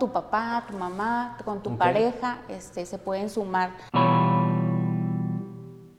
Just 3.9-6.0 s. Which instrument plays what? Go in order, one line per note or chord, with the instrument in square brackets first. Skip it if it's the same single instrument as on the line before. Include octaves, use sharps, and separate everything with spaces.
[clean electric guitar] B2 E3 G3 F4 C#5 B5